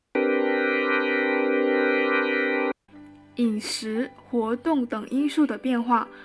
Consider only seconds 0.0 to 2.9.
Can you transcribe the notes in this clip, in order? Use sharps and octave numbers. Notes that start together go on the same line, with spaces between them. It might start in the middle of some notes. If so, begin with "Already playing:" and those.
C4 D4 G4 A#4 B4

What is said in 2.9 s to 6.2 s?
饮食、活动等因素的变化，